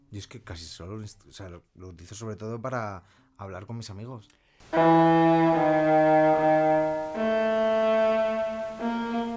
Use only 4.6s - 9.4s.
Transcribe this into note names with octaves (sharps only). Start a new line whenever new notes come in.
E3
D#3
D#3
A3
A#3